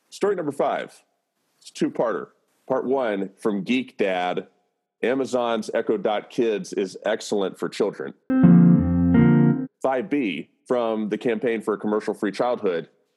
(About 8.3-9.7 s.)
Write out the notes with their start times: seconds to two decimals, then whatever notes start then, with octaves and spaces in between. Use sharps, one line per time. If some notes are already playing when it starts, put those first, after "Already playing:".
Already playing: C4
8.43 D3 F3 A#3
8.78 F2
9.14 D3 F3 A#3